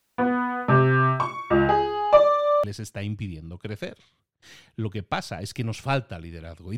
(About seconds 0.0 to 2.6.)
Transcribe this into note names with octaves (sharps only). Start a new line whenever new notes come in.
B3
C3
C#6
C#2
G#4
D5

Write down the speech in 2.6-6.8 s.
les está impidiendo crecer. Lo que pasa es que nos falta liderazgo y